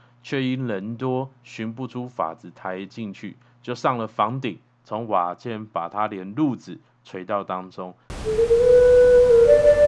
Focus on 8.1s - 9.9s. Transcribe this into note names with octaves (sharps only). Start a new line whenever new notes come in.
A4
A#4
A#4
B4
A#4
D5
D5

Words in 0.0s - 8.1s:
却因人多，寻不出法子抬进去，就上了房顶，从瓦间把他连褥子垂到当中，